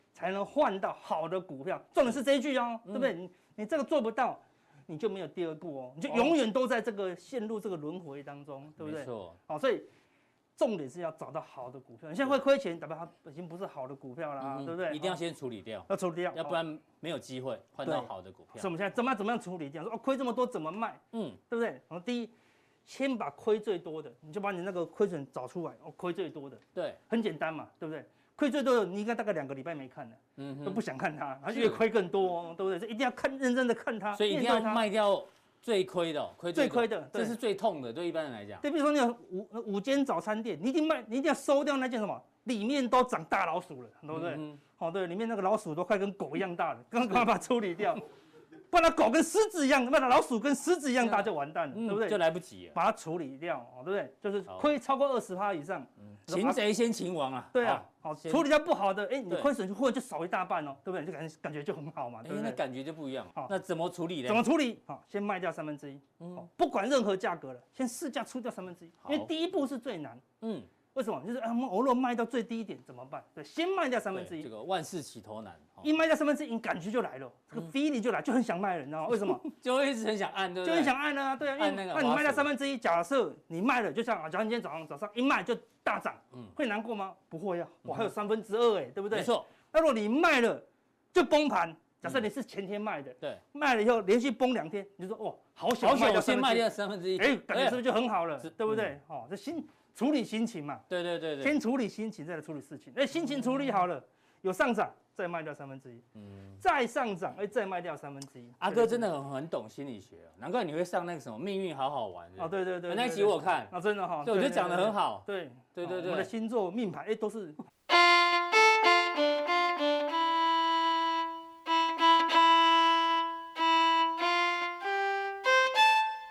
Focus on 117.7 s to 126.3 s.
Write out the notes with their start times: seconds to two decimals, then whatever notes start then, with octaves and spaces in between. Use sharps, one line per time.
117.90 F4
118.53 A4
118.84 F4
119.16 D4
119.47 F4
119.78 D4
120.10 E4
121.67 E4
121.98 E4
122.30 E4
123.56 E4
124.19 F4
124.82 G4
125.45 C5
125.75 A5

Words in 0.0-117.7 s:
才能换到好的股票。重点是这一句哦，对不对？你你这个做不到，你就没有第二步哦，你就永远都在这个陷入这个轮回当中，对不对？没错。好，所以。重点是要找到好的股票，你现在会亏钱，代表它已经不是好的股票了，嗯、对不对？一定要先处理掉，要处理掉，要不然没有机会换到好的股票。所以我们现在怎么样怎么样处理掉？说哦，亏这么多怎么卖？嗯，对不对？然后第一，先把亏最多的，你就把你那个亏损找出来。哦，亏最多的，对，很简单嘛，对不对？亏最多的，你应该大概两个礼拜没看了，嗯，都不想看它，然后越亏更多，对不对？所以一定要看认真的看它，所以一定要卖掉。最亏的，亏最亏的，这是最痛的，对一般人来讲。对，比如说那个五五间早餐店，你一定卖，你一定要收掉那件什么，里面都长大老鼠了，对不对？好，对，里面那个老鼠都快跟狗一样大了，刚刚把它处理掉，不然狗跟狮子一样，那老鼠跟狮子一样大就完蛋了，对不对？就来不及了，把它处理掉，对不对？就是亏超过二十趴以上，擒贼先擒王啊。对啊。好，处理掉不好的，哎，你的亏损就会就少一大半哦，对不对？就感觉感觉就很好嘛，对不对？那感觉就不一样。好，那怎么处理呢？怎么处理？好，先卖掉三分之一，嗯，不管任何价格了，先市价出掉三分之一，因为第一步是最难，嗯。为什么？就是啊，我们偶尔卖到最低一点怎么办？对，先卖掉三分之一。这个万事起头难，一卖掉三分之一，你感觉就来了，这个 feeling 就来，就很想卖了，你知道吗？为什么？就会一直很想按，对不对？就很想按啊，对啊，按那个。那你卖掉三分之一，假设你卖了，就像啊，假如你今天早上早上一卖就大涨，嗯，会难过吗？不会呀，我还有三分之二哎，对不对？没错。那如果你卖了就崩盘，假设你是前天卖的，对，卖了以后连续崩两天，你就说哦，好想卖掉先卖掉三分之一，哎，感觉是不是就很好了？对不对？哦，这心。处理心情嘛，对对对对，先处理心情，再来处理事情。哎，心情处理好了，有上涨，再卖掉三分之一，嗯，再上涨，哎，再卖掉三分之一。阿哥真的很很懂心理学啊，难怪你会上那个什么命运好好玩哦，对对对，那一集我看，啊真的哈，对，我觉得讲得很好，对对对对，我的星座命盘哎都是